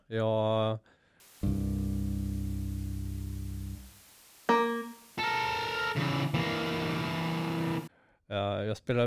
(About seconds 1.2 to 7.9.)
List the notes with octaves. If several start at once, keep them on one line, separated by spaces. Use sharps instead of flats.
C2 G2
A#3
A4 A#4
C#3 E3
E3 A#3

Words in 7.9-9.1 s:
uh, jag spelade